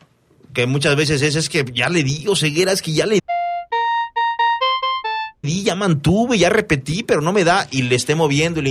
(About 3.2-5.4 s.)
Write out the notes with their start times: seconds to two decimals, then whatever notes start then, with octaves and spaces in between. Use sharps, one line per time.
3.29 F5
3.72 A#5
4.16 A#5
4.39 A#5
4.61 C6
4.83 C6
5.05 A5